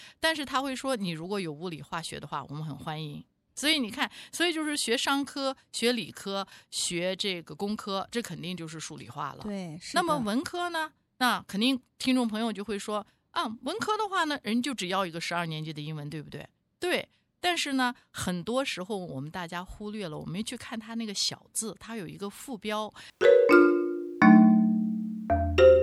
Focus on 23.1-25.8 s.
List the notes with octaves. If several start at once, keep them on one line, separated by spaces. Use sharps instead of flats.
F#4 G#4 A#4 B4 C#5
D4 F4 F6
F#3 A3 D4 D#4
E2
F#4 G4 C5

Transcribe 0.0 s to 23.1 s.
但是他会说，你如果有物理化学的话，我们很欢迎。所以你看，所以就是学商科、学理科、学这个工科，这肯定就是数理化了。对，是那么文科呢？那肯定听众朋友就会说啊，文科的话呢，人就只要一个十二年级的英文，对不对？对。但是呢，很多时候我们大家忽略了，我们去看它那个小字，它有一个副标